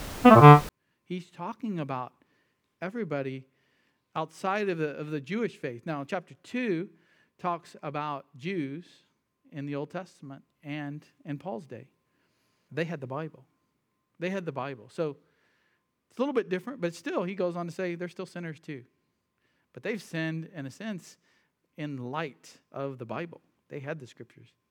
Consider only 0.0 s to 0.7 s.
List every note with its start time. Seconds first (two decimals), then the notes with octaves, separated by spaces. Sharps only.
0.25 B3
0.30 A3
0.35 A#2
0.40 D3